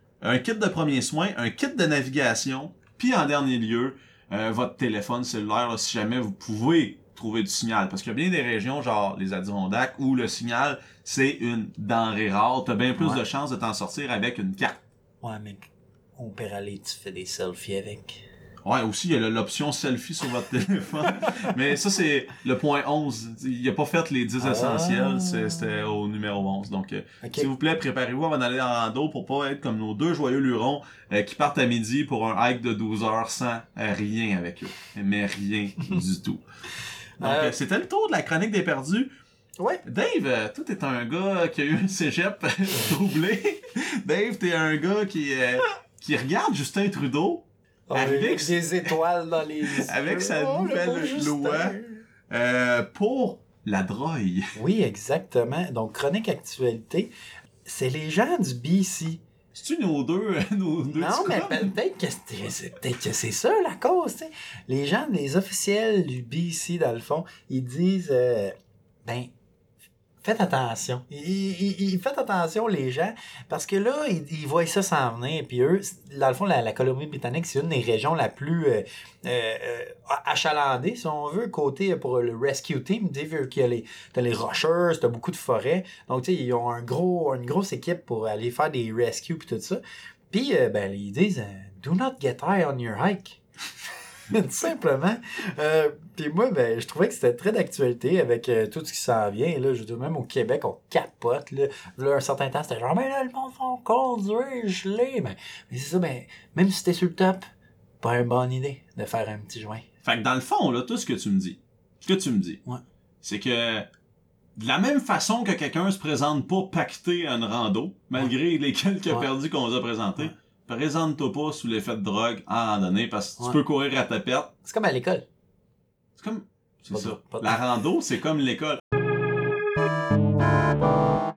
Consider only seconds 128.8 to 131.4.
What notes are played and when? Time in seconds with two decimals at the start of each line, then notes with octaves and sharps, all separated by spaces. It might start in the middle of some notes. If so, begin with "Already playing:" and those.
128.92 B2 D3 F3 G#4
129.76 D#3 E4 D5
130.11 G#2 D3 G#3
130.39 D2 G#3 E4 F4
130.81 A#1 B2 D#3 E3 G#3 B4 D5 D6